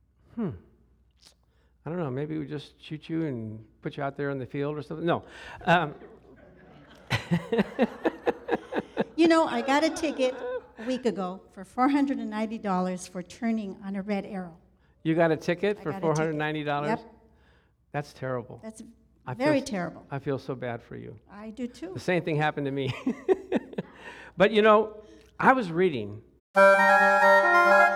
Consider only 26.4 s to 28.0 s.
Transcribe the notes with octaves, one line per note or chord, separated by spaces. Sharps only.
G3 G5
G3 A#5
G#5
G3
G3 A#5
F4
C6
G3
G#5
F5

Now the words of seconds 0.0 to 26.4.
Hmm. I don't know. Maybe we just shoot you and put you out there in the field or something. No. Um, you know, I got a ticket a week ago for $490 for turning on a red arrow. You got a ticket for $490? Yep. That's terrible. That's I very terrible. I feel so bad for you. I do too. The same thing happened to me. but you know, I was reading